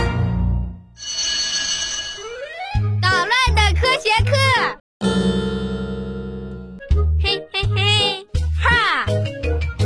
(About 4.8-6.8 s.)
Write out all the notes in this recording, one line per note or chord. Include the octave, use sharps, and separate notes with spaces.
C2 F#2 A4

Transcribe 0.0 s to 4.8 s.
捣乱的科学课，